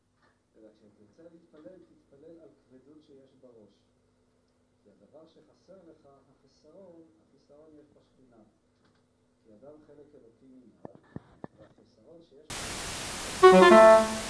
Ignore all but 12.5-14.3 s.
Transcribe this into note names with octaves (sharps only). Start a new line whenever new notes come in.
F#4
F#3
F4
A3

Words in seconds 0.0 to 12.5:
אלא כשתרצה להתפלל, תתפלל על כבדות שיש בראש. כי הדבר שחסר לך, החיסרון, החיסרון יש בשכינה. כי אדם חלק אלוקי מיד, והחיסרון שיש